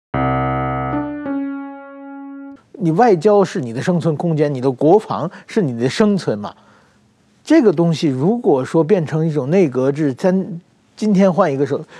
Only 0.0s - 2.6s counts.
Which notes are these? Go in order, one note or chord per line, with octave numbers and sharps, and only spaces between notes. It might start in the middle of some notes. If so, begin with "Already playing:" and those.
C2
D4
C#4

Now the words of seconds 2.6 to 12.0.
你外交是你的生存空间，你的国防是你的生存嘛。这个东西如果说变成一种内阁制，咱今天换一个首